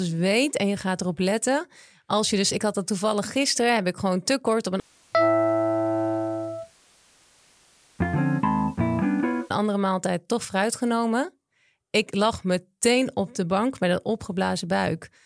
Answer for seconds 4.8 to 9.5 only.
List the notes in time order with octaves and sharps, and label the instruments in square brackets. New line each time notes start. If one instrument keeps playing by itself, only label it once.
[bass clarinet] A2 [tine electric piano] E5
[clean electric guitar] F2 F4
D3 F3 A#3 C4 C#4
D#2 G#3 C4 A5 B5 C6
F2 A#2 E4
G3 B3 C#4 D4
B3 E4 F4 B4 C#5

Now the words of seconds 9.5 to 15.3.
andere maaltijd toch fruit genomen. Ik lag meteen op de bank met een opgeblazen buik.